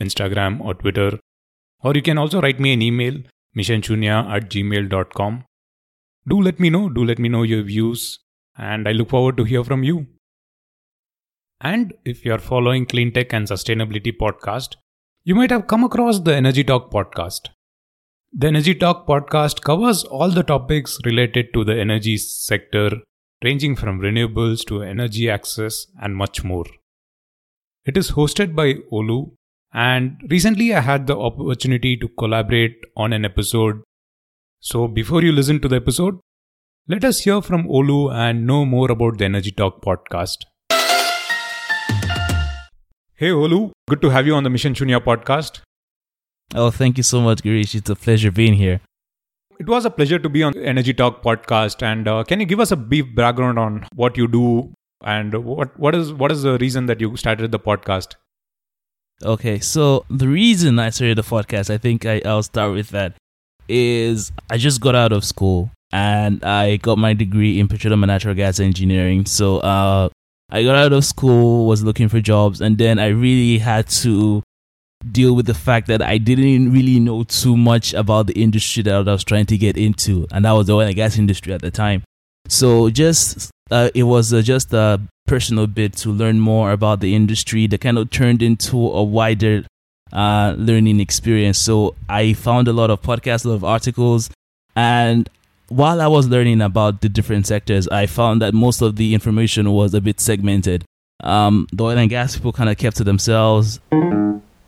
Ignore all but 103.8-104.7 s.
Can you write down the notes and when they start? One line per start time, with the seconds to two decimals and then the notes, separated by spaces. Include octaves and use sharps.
103.92 D#3
104.02 F3
104.11 G#2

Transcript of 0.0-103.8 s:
Instagram, or Twitter or you can also write me an email, missionshunya at gmail.com. Do let me know, do let me know your views, and I look forward to hear from you. And if you are following clean tech and sustainability podcast, you might have come across the Energy Talk podcast. The Energy Talk podcast covers all the topics related to the energy sector, ranging from renewables to energy access and much more. It is hosted by Olu, and recently, I had the opportunity to collaborate on an episode. So, before you listen to the episode, let us hear from Olu and know more about the Energy Talk podcast. Hey, Olu, good to have you on the Mission Shunya podcast. Oh, thank you so much, Girish. It's a pleasure being here. It was a pleasure to be on Energy Talk podcast. And uh, can you give us a brief background on what you do and what what is what is the reason that you started the podcast? Okay, so the reason I started the podcast, I think I, I'll start with that, is I just got out of school and I got my degree in petroleum and natural gas engineering. So uh, I got out of school, was looking for jobs, and then I really had to deal with the fact that I didn't really know too much about the industry that I was trying to get into, and that was the oil and gas industry at the time. So just uh, it was uh, just a personal bit to learn more about the industry that kind of turned into a wider uh, learning experience. So I found a lot of podcasts, a lot of articles, and while I was learning about the different sectors, I found that most of the information was a bit segmented. Um, the oil and gas people kind of kept to themselves.